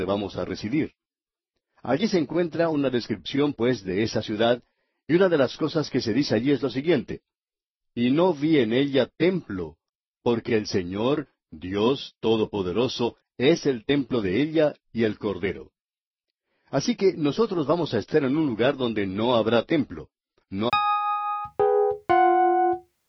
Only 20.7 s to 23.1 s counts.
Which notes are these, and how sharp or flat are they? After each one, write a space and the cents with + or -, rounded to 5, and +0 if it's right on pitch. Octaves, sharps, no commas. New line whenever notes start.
G#5 -5 D#6 +0
G#4 +0 B4 +0 G5 -10
F4 +0 F#5 +0